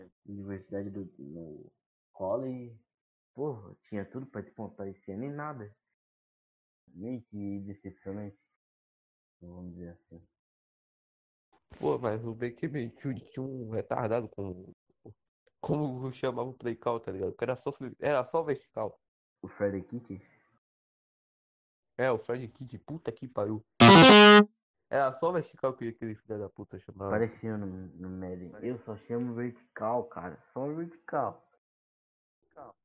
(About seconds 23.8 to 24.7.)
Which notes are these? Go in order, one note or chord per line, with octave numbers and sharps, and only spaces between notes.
A#2
G3
E3
C4
G#3